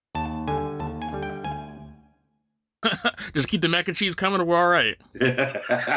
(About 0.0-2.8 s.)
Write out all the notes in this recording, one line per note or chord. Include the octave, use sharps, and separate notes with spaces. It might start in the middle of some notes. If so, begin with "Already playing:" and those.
D#2 A5
D3 G3 G#5
D#2 A5
G#5
D3 G3
G5
D2 G#5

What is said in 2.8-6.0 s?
just keep the mac and cheese coming and we're all right